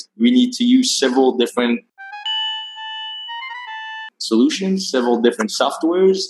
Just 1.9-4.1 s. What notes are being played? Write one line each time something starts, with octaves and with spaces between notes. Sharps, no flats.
G5
G#5
A5 F#7
A5
A#5
C6
A#5
B5
A5